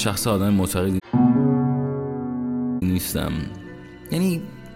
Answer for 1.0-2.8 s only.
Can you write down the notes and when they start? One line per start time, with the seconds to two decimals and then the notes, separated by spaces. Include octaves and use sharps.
1.13 B2
1.35 C#3